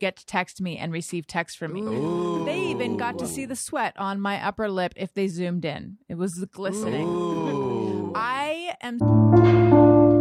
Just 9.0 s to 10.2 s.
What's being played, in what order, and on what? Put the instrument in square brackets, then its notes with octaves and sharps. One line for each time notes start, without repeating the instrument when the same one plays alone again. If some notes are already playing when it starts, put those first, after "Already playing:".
Already playing: [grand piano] A2 D4
F4
D4